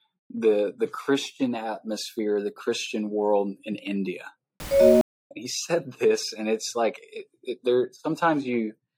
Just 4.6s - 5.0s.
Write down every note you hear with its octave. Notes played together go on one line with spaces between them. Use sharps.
C#5
A#3 F#4 D#5